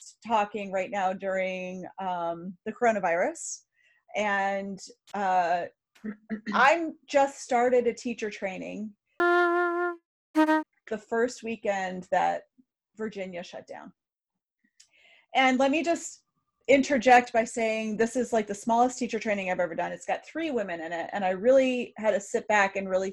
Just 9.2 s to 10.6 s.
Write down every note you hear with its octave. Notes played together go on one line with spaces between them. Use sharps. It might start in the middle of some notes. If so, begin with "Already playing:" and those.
Already playing: F4
D#4
D#4